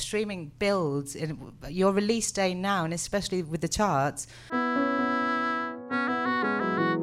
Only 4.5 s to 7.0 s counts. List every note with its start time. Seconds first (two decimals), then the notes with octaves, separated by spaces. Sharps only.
4.52 B3 E4
4.76 C#4
4.99 B3
5.90 B3 C#4
6.08 B3 E4
6.25 B3 F#4
6.43 G#3 C#4
6.60 F#3 E4
6.77 E3 F#4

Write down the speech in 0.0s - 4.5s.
Streaming builds in your release day now, and especially with the charts,